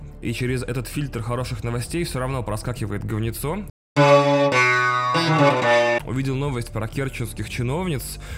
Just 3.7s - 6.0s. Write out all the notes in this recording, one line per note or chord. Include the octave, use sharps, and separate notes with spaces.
C#3
B2
E3
D#3
C#3
B2
A#2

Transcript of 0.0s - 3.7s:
И через этот фильтр хороших новостей все равно проскакивает говнецо.